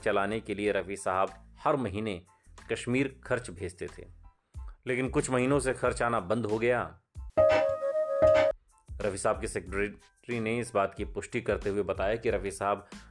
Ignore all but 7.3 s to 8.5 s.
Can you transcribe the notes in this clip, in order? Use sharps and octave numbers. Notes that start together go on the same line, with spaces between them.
C#5 D#5
C5
C#5
C#5
D#5
C#5
D#5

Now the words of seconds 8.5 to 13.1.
रफ़ी साहब के सेक्रेटरी ने इस बात की पुष्टि करते हुए बताया कि रफ़ी साहब